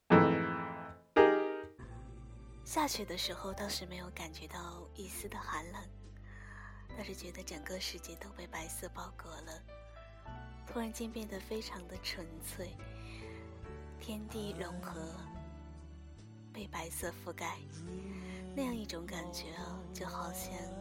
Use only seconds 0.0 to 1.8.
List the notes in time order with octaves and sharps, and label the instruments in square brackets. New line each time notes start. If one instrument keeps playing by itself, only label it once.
[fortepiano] F2 G#2 E3 A3
D#4 G4 G#4 A#4